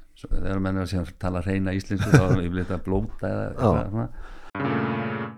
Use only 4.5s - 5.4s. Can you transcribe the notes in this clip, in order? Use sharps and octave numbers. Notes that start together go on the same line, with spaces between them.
G2 A#2 C#3 A3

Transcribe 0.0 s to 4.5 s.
þegar menn er að tala hreina íslensku þá erum við að blóta eða eitthvað svona.